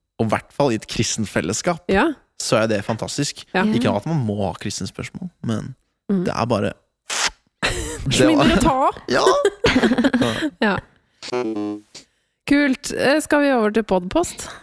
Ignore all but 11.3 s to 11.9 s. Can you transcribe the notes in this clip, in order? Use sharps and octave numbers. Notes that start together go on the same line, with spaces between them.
B2
A2
G#2